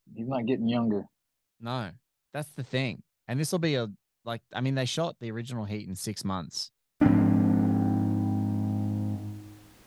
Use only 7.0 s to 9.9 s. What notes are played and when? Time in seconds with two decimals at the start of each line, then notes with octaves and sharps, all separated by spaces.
7.01 G#2 F3 C4 D4